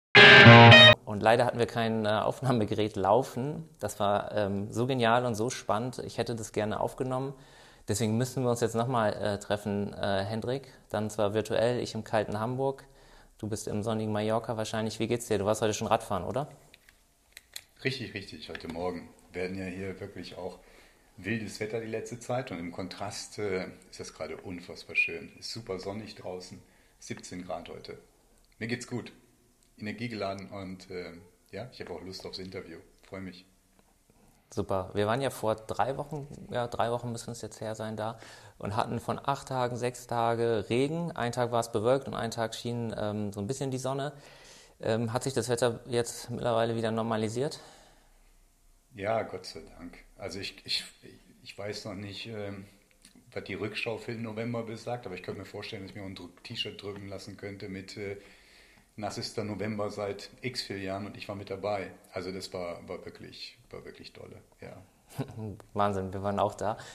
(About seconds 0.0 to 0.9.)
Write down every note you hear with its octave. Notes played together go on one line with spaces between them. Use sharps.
G3 G#4
A#2
D#5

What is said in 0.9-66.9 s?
Und leider hatten wir kein äh, Aufnahmegerät laufen. Das war ähm, so genial und so spannend. Ich hätte das gerne aufgenommen. Deswegen müssen wir uns jetzt nochmal äh, treffen, äh, Hendrik. Dann zwar virtuell, ich im kalten Hamburg. Du bist im sonnigen Mallorca wahrscheinlich. Wie geht's dir? Du warst heute schon Radfahren, oder? Richtig, richtig, heute Morgen werden ja hier wirklich auch wildes Wetter die letzte Zeit und im Kontrast äh, ist das gerade unfassbar schön. Ist super sonnig draußen, 17 Grad heute. Mir geht's gut, energiegeladen und äh, ja, ich habe auch Lust aufs Interview. Freue mich. Super. Wir waren ja vor drei Wochen, ja, drei Wochen müssen es jetzt her sein da und hatten von acht Tagen sechs Tage Regen. Ein Tag war es bewölkt und ein Tag schien ähm, so ein bisschen die Sonne. Ähm, hat sich das Wetter jetzt mittlerweile wieder normalisiert? Ja, Gott sei Dank. Also ich, ich, ich weiß noch nicht, ähm, was die Rückschau für den November besagt, aber ich könnte mir vorstellen, dass ich mir ein T-Shirt drücken lassen könnte mit äh, nassester November seit x vielen Jahren und ich war mit dabei. Also das war, war wirklich, war wirklich dolle, ja. Wahnsinn, wir waren auch da.